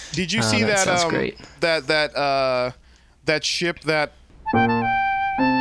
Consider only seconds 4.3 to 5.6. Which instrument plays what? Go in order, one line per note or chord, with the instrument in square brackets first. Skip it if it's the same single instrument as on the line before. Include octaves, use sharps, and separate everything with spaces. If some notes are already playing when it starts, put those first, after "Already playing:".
[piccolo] A5
[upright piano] A#2 A#3 [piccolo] G5
[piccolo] A5
G5
[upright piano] C3 C4 [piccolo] A5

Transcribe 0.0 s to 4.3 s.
Did you uh, see that? That, um, that that uh, that ship that